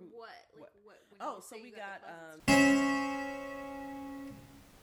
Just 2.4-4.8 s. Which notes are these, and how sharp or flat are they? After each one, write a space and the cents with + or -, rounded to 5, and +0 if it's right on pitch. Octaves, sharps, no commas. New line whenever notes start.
C#4 -5 C5 +0 E5 -25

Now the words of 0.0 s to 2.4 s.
who, what? Like what? what oh, so we got, got